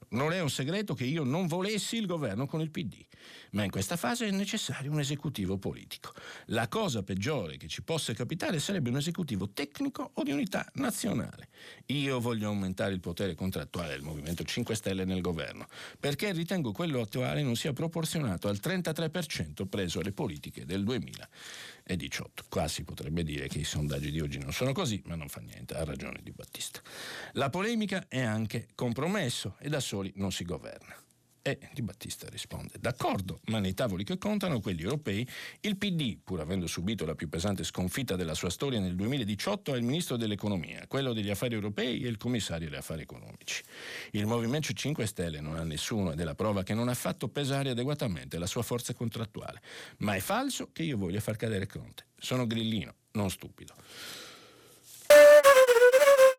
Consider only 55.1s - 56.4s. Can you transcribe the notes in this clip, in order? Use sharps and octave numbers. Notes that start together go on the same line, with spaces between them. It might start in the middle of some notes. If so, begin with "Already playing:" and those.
Already playing: D5
C#5
C5
B4
A#4
B4
C5
D5
C#5
C5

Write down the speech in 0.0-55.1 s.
Non è un segreto che io non volessi il governo con il PD, ma in questa fase è necessario un esecutivo politico. La cosa peggiore che ci possa capitare sarebbe un esecutivo tecnico o di unità nazionale. Io voglio aumentare il potere contrattuale del Movimento 5 Stelle nel governo, perché ritengo quello attuale non sia proporzionato al 33% preso alle politiche del 2000 e 18. Qua si potrebbe dire che i sondaggi di oggi non sono così, ma non fa niente, ha ragione Di Battista. La polemica è anche compromesso e da soli non si governa. E Di Battista risponde: D'accordo, ma nei tavoli che contano, quelli europei, il PD, pur avendo subito la più pesante sconfitta della sua storia nel 2018, è il ministro dell'economia, quello degli affari europei e il commissario degli affari economici. Il Movimento 5 Stelle non ha nessuno ed è la prova che non ha fatto pesare adeguatamente la sua forza contrattuale. Ma è falso che io voglia far cadere Conte. Sono grillino, non stupido.